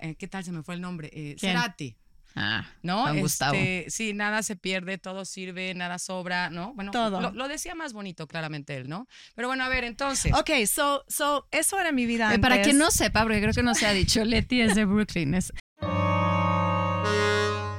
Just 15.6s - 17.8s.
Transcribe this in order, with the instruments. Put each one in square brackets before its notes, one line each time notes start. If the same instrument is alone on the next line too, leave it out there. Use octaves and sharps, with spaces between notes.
[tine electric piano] G2 D5 [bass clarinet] F3 [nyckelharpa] D#4 C#5
[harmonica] G#3